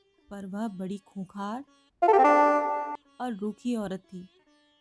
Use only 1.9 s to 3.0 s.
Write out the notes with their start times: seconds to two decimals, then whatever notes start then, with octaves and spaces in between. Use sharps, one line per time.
2.02 F4
2.08 A4
2.13 G4
2.19 C4
2.24 D4